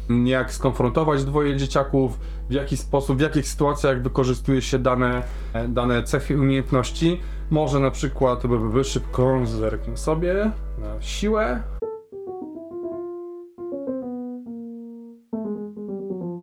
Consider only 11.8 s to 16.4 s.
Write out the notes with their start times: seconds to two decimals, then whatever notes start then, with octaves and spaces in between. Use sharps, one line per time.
11.82 A4
12.12 G4
12.27 F#4
12.41 D#4
12.55 E4
12.71 F4
12.83 E4
12.91 F4
13.58 F4
13.72 C#4
13.87 C4
14.02 B3
14.46 A#3
15.33 A3
15.45 G#3
15.55 G#3
15.77 G#3
15.88 G3
15.99 G3
16.10 F#3
16.21 F3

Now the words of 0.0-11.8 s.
jak skonfrontować dwoje dzieciaków, w jaki sposób, w jakich sytuacjach wykorzystuje się dane, dane cechy umiejętności. Może na przykład, szybko zerknę sobie na siłę,